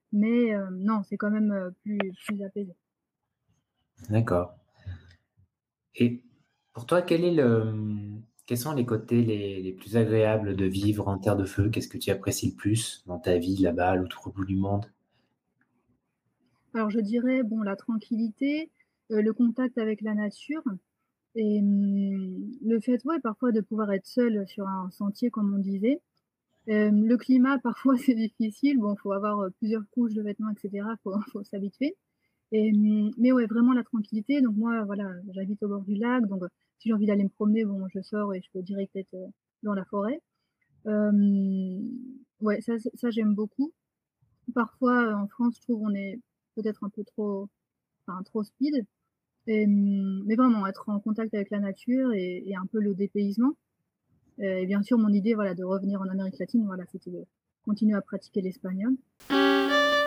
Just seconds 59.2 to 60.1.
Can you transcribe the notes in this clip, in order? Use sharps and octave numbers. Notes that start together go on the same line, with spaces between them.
C#4 G4
D5